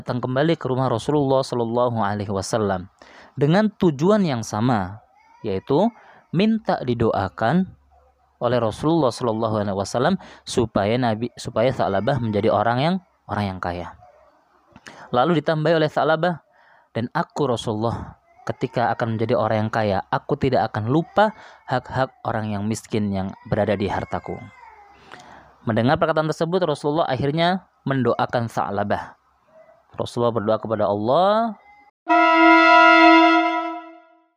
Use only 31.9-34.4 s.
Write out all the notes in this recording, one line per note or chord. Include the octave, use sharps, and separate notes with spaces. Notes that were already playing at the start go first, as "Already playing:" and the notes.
E4 F5